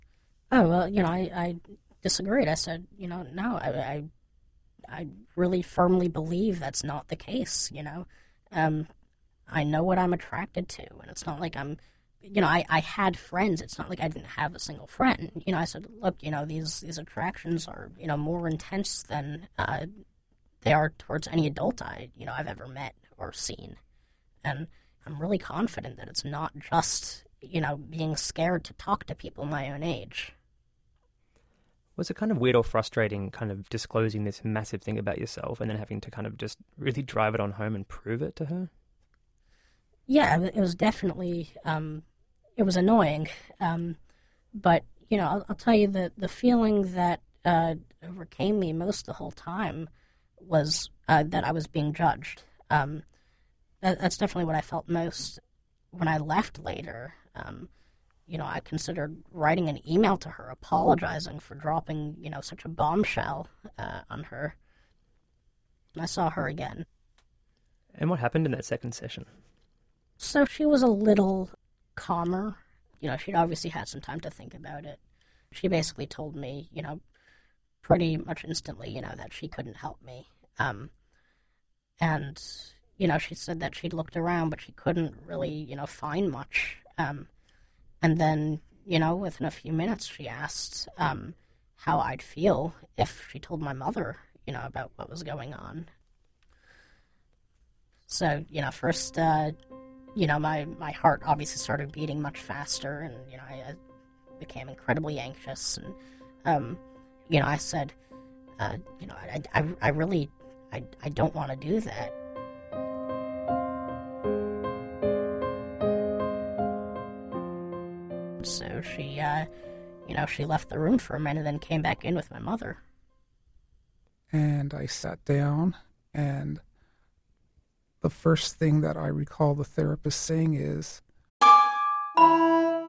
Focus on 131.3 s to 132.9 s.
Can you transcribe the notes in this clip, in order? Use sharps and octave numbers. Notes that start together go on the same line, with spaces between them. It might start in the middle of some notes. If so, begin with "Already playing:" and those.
G#5 D6
E4 B5